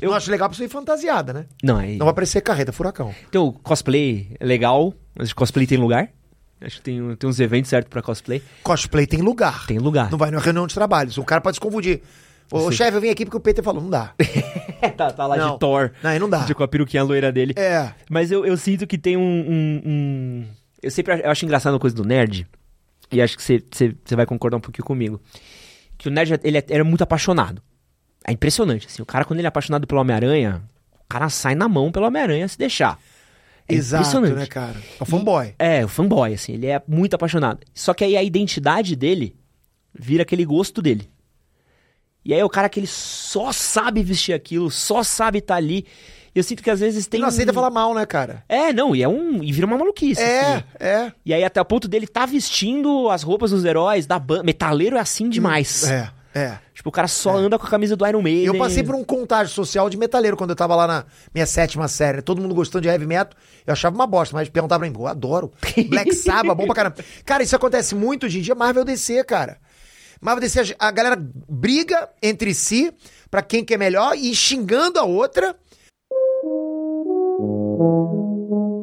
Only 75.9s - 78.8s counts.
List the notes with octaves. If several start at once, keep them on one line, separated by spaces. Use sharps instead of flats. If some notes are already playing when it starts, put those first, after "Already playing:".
C5
D#4
F#4
G#2
E3
G#3
G#3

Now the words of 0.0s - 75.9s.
Eu... Eu acho legal a pessoa ir fantasiada, né? Não, é. Não vai parecer carreta furacão. Tem o cosplay é legal, mas cosplay tem lugar. Acho que tem, tem uns eventos certos pra cosplay. Cosplay tem lugar. Tem lugar. Não vai numa reunião de trabalho. O cara pode se confundir. Ô, chefe, eu vim aqui porque o Peter falou, não dá. tá, tá lá Não. de Thor. Não, aí não dá. De, com a peruquinha loira dele. É. Mas eu, eu sinto que tem um, um- um- Eu sempre eu acho engraçado uma coisa do nerd. E acho que você- vai concordar um pouquinho comigo. Que o nerd, ele é, era muito apaixonado. É impressionante, assim. O cara, quando ele é apaixonado pelo Homem-Aranha, o cara sai na mão pelo Homem-Aranha se deixar. É Exato, né, cara? É o fanboy. É, o fanboy, assim, ele é muito apaixonado. Só que aí a identidade dele vira aquele gosto dele. E aí é o cara que ele só sabe vestir aquilo, só sabe estar ali. E eu sinto que às vezes tem. Não aceita falar mal, né, cara? É, não, e é um. E vira uma maluquice. É, assim. é. E aí até o ponto dele tá vestindo as roupas dos heróis da banda. Metaleiro é assim demais. É, é. Tipo, o cara só anda com a camisa do Iron Maiden. Eu passei por um contágio social de metaleiro quando eu tava lá na minha sétima série. né? Todo mundo gostando de heavy metal. Eu achava uma bosta, mas perguntava pra mim, eu adoro. Black Sabbath, bom pra caramba. Cara, isso acontece muito hoje em dia. Marvel DC, cara. Marvel DC, a galera briga entre si pra quem que é melhor e xingando a outra.